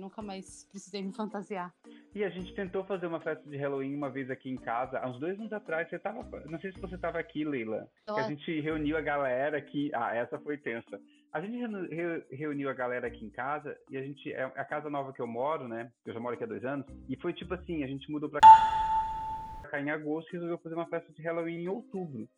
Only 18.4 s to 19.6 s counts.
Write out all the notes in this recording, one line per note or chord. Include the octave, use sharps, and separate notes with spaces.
A5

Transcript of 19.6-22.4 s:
cá em agosto e resolveu fazer uma festa de Halloween em outubro.